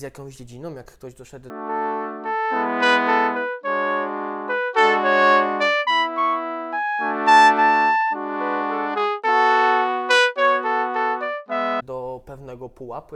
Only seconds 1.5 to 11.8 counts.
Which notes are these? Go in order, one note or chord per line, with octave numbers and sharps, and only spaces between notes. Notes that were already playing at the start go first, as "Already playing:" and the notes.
Already playing: A3 D4 F#4
A4
A4
G#3 B3 E4
B4
A4
B4
G#3 D4 F#4 C#5
B4
G#3 D4 F#4 A4
C#5
D5
B3 E4 B5
C#6
G#5
A3 D4 F#4
A5
A5
G#3 D4 F#4
B4
A4
G#4
B3 F#4 A4
B4
B3 F#4 C#5
A4
A4
D5
G#3 B3 E5